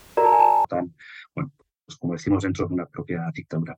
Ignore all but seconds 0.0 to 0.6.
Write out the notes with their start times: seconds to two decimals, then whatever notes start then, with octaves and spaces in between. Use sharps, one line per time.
0.17 F#4 A#4 D5 A#5
0.24 A5
0.32 G#5
0.40 A5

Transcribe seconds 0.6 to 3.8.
Tan, bueno, pues como decimos, dentro de una propia dictadura.